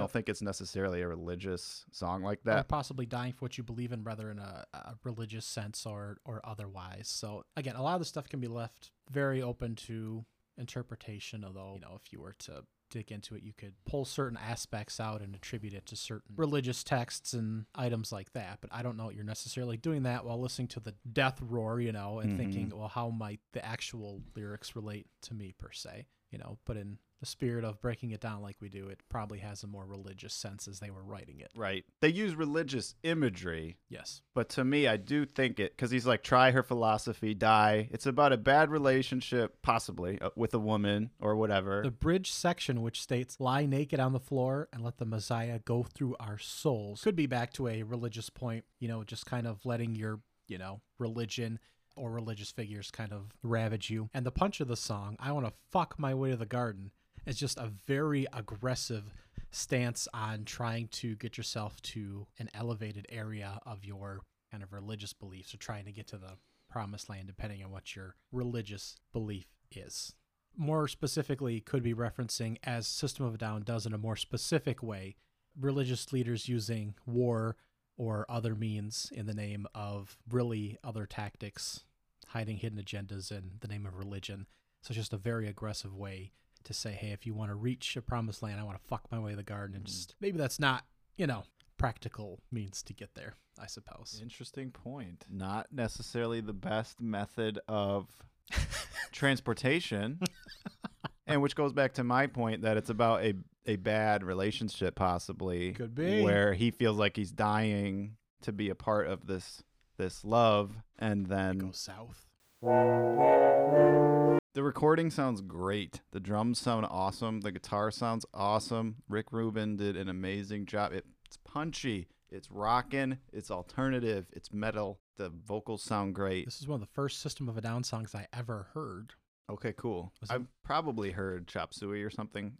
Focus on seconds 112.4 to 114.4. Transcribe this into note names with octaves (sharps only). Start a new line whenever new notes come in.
A#2 B4 D#5 F#5 A5
C#3 B4 D#5 F#5 A5
D3 F4 A#4 D5
F4 A#4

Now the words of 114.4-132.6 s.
the recording sounds great. The drums sound awesome. The guitar sounds awesome. Rick Rubin did an amazing job. It's punchy. It's rocking. It's alternative. It's metal. The vocals sound great. This is one of the first System of a Down songs I ever heard. Okay, cool. Was I've probably heard Chop Suey or something.